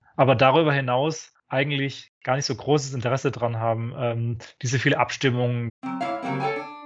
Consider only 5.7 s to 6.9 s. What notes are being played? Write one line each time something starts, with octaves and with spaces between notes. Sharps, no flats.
F#3 C4
G#2 G3 E4 C#5 F5
C#3 F#3 G3 A#3 C4
A4 C#5 G5 G#5
D4